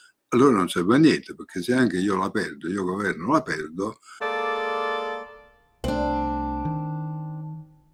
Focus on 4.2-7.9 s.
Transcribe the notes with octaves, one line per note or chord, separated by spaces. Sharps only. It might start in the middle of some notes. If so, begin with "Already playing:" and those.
G#3 A#3 A4 D5
C2 A3 C4 D4
D#3